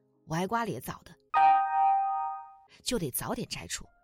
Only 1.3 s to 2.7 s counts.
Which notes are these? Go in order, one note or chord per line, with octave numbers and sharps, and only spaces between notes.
G5 A#5 D#6